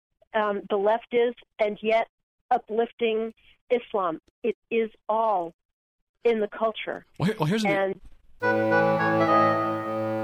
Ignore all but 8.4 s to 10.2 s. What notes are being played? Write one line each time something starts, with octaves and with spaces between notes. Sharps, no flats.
A2 B4
E3 B4
A2 C#5
E5
A2 D#5
A2
A2